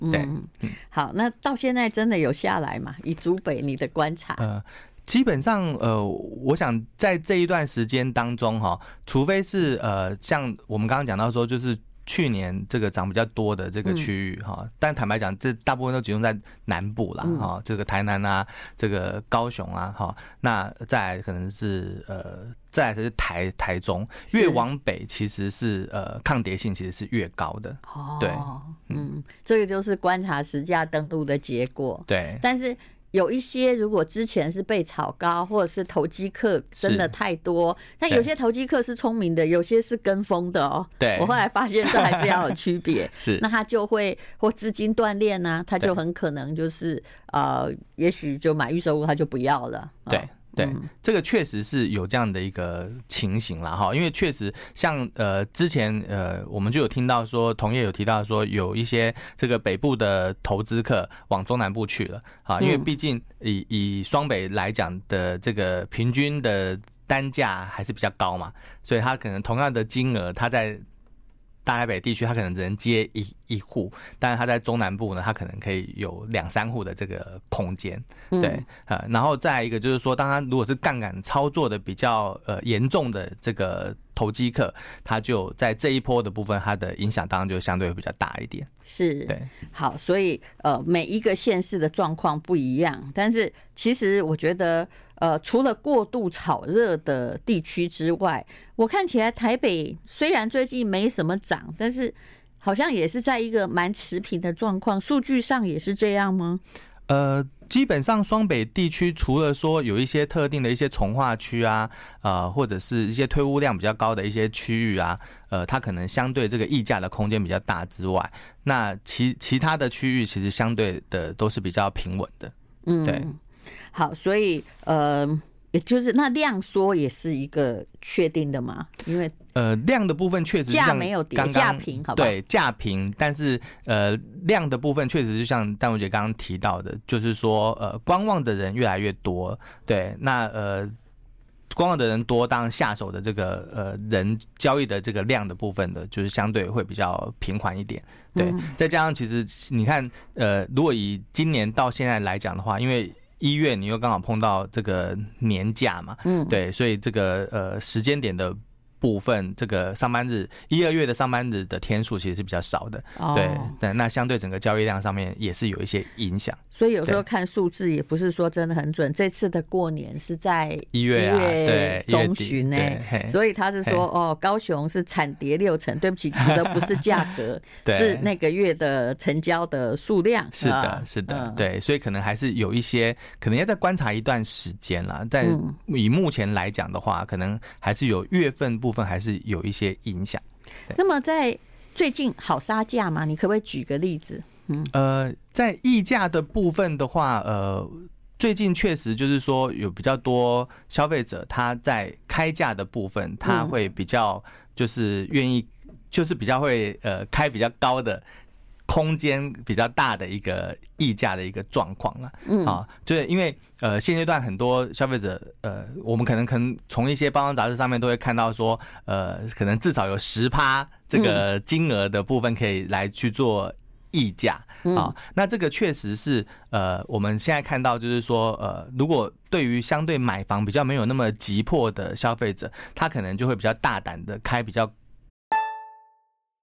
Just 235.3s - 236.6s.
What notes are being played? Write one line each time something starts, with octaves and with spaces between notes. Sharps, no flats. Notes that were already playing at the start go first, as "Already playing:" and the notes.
A5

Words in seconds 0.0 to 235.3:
对，嗯，好，那到现在真的有下来吗？以竹北你的观察，呃，基本上呃，我想在这一段时间当中哈，除非是呃，像我们刚刚讲到说，就是。去年这个涨比较多的这个区域哈，但坦白讲，这大部分都集中在南部啦哈，这个台南啊，这个高雄啊哈，那再来可能是呃，再来是台台中，越往北其实是呃抗跌性其实是越高的。哦，对，嗯，这个就是观察实价登录的结果。对，但是。有一些如果之前是被炒高，或者是投机客真的太多，但有些投机客是聪明的，有些是跟风的哦。对，我后来发现这还是要有区别。是，那他就会或资金断裂呢，他就很可能就是呃，也许就买预售屋他就不要了。对。对，这个确实是有这样的一个情形啦哈，因为确实像呃之前呃我们就有听到说，同业有提到说有一些这个北部的投资客往中南部去了啊，因为毕竟以以双北来讲的这个平均的单价还是比较高嘛，所以他可能同样的金额，他在。大台北地区，他可能只能接一一户，但是他在中南部呢，他可能可以有两三户的这个空间，对，呃，然后再一个就是说，当他如果是杠杆操作的比较呃严重的这个。投机客，他就在这一波的部分，它的影响当然就相对会比较大一点。是，对，好，所以呃，每一个县市的状况不一样，但是其实我觉得，呃，除了过度炒热的地区之外，我看起来台北虽然最近没什么涨，但是好像也是在一个蛮持平的状况，数据上也是这样吗？呃，基本上双北地区除了说有一些特定的一些从化区啊，呃，或者是一些推屋量比较高的一些区域啊，呃，它可能相对这个溢价的空间比较大之外，那其其他的区域其实相对的都是比较平稳的。嗯，对。好，所以呃。也就是那量缩也是一个确定的嘛，因为呃量的部分确实价没有跌，价平，好吧？对，价平，但是呃量的部分确实就像淡如姐刚刚提到的，就是说呃观望的人越来越多，对，那呃观望的人多，当然下手的这个呃人交易的这个量的部分的，就是相对会比较平缓一点，对，再加上其实你看呃如果以今年到现在来讲的话，因为一月你又刚好碰到这个年假嘛，嗯，对，所以这个呃时间点的。部分这个上班日一二月的上班日的天数其实是比较少的，对，对，那相对整个交易量上面也是有一些影响。所以有时候看数字也不是说真的很准。这次的过年是在一月啊，对，中旬呢，所以他是说哦，高雄是惨跌六成。对不起，指的不是价格，是那个月的成交的数量。是的，是的，对，所以可能还是有一些，可能要再观察一段时间了。但以目前来讲的话，可能还是有月份部分还是有一些影响。那么在最近好杀价吗？你可不可以举个例子？嗯，呃，在溢价的部分的话，呃，最近确实就是说有比较多消费者他在开价的部分，他会比较就是愿意，就是比较会呃开比较高的。空间比较大的一个溢价的一个状况了。嗯，啊，就是因为呃现阶段很多消费者呃，我们可能可能从一些包装杂志上面都会看到说，呃，可能至少有十趴这个金额的部分可以来去做。溢价啊，那这个确实是呃，我们现在看到就是说呃，如果对于相对买房比较没有那么急迫的消费者，他可能就会比较大胆的开比较